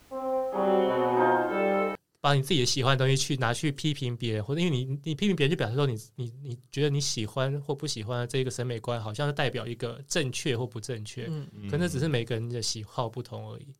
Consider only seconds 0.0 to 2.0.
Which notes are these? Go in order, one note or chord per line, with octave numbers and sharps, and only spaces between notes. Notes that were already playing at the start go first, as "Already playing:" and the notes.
C4
F#3 G3 C4 F#4 G#4
B2
D#4 F4 C5
G3 A4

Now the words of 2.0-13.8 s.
把你自己的喜欢的东西去拿去批评别人，或者因为你你批评别人，就表示说你你你觉得你喜欢或不喜欢的这个审美观，好像是代表一个正确或不正确。嗯嗯。可能只是每个人的喜好不同而已。